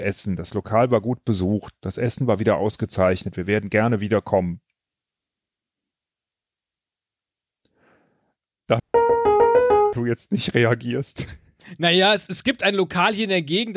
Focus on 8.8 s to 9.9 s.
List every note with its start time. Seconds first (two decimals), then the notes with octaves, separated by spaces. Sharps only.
8.94 A#4
9.09 A#4
9.25 G#4
9.40 A#4
9.55 B4
9.70 G#4